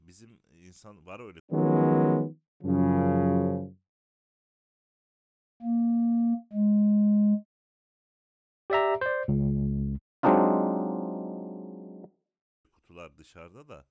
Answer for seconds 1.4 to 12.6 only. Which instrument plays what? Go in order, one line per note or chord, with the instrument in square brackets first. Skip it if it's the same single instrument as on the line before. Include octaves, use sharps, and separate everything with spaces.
[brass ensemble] D#3 F3 F#3 G#3 B3 C#4
F#2 C#3 F3
[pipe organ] A#3
G#3
[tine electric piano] G4 D5 E5 A#5
C5 D5
C#2
[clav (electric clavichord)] F#3 G#3 C4 D4 D#4 F4